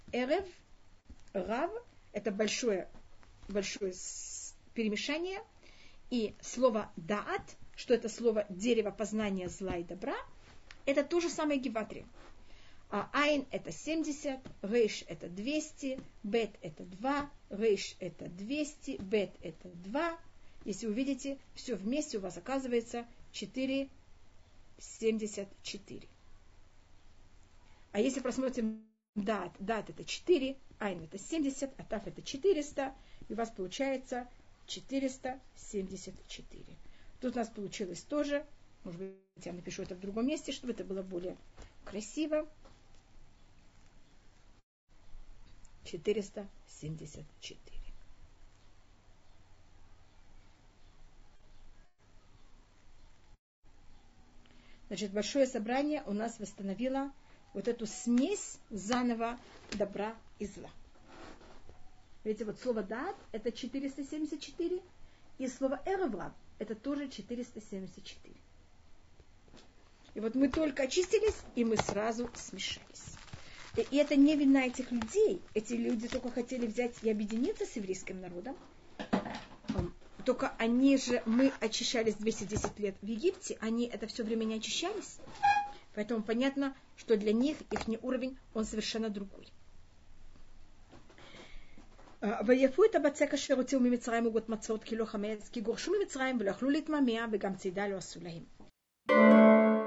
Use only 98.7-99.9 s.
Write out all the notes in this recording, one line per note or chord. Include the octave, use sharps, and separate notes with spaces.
A3 D4 B4 C5
C#5